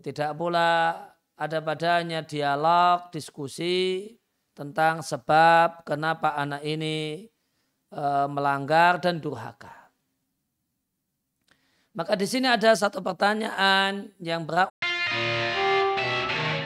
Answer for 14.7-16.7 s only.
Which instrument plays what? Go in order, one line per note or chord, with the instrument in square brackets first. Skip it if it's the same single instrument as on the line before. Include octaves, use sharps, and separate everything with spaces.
[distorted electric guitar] F4
[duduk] A#2 [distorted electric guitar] F4 D#5
[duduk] G4
[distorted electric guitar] C#2 E5 [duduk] B2
[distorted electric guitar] A2 C3 [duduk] D#3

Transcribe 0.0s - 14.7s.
tidak pula ada padanya dialog, diskusi tentang sebab kenapa anak ini e, melanggar dan durhaka. Maka di sini ada satu pertanyaan yang berat